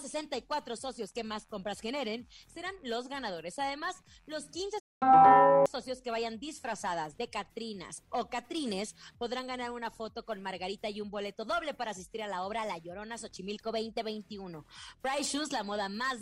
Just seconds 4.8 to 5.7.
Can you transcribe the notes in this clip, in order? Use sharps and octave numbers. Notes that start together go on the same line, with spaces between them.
C4
E3
C#3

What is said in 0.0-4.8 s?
64 socios que más compras generen serán los ganadores. Además, los 15